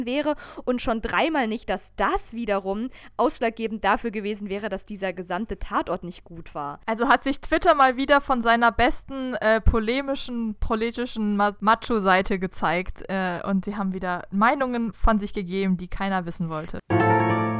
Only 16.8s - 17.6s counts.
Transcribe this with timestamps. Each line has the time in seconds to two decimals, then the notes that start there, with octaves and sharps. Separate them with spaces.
16.90 A2 F3 C#5
17.00 A4
17.10 A#4
17.20 C#5
17.30 D5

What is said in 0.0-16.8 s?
wäre und schon dreimal nicht, dass das wiederum ausschlaggebend dafür gewesen wäre, dass dieser gesamte Tatort nicht gut war. Also hat sich Twitter mal wieder von seiner besten äh, polemischen, politischen Ma Macho-Seite gezeigt äh, und sie haben wieder Meinungen von sich gegeben, die keiner wissen wollte.